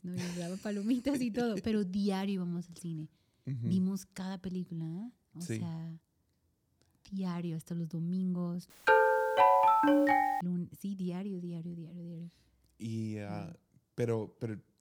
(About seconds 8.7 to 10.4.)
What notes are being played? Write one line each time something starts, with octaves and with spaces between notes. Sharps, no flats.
A4 C5 A5 F6 G6
C#5 F#5 A5 B5
A5 E6
D4 C#5
G5 G#5 A#6